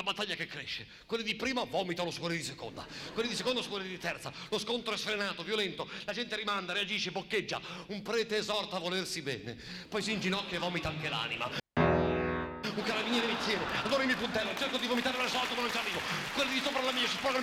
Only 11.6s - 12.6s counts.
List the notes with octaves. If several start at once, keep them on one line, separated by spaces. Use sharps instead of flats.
B1 E2